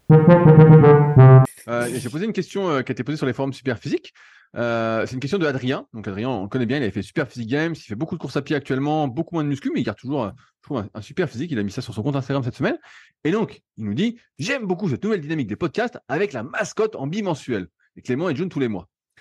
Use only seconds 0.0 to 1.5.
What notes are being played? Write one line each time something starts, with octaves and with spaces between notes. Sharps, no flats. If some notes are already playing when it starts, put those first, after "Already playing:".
D#3
F3
D#3
D#3
D#3
D3
C3